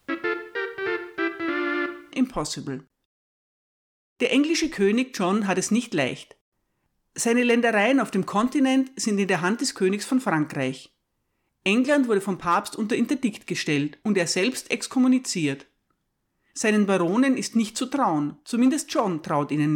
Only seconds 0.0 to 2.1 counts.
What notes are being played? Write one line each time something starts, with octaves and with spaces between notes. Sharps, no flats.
C#4 E4
F4 A4
G4 A#4
G4
F4 A4
E4 G4
E4
D4 F4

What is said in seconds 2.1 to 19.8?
Impossible Der englische König John hat es nicht leicht. Seine Ländereien auf dem Kontinent sind in der Hand des Königs von Frankreich. England wurde vom Papst unter Interdikt gestellt und er selbst exkommuniziert. Seinen Baronen ist nicht zu trauen, zumindest John traut ihnen